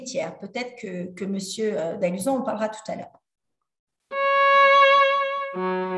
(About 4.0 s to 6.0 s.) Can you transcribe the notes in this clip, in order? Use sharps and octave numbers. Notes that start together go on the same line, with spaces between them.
C#5
F#3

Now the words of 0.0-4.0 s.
tiers. Peut-être que, que M. Euh, Daguzan en parlera tout à l'heure.